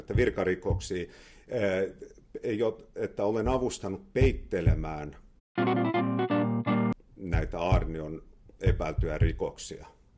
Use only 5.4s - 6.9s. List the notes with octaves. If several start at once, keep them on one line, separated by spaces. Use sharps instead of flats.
A#2 G3 C4 F4
F#4
F4
E4
A#2 G3 C4 F4
F#4
A#2 G3 A#3 D4
A#2 G3 A#3 D4